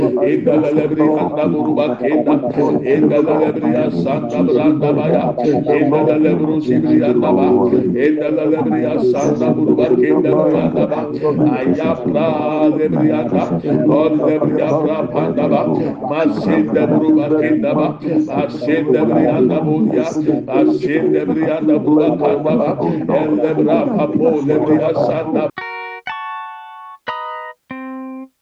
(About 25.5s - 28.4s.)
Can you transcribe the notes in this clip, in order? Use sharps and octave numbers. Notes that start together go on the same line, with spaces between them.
F#4 A#4
F#5 A5 C#6
B4 D#5 A#5 B5 D#6
C4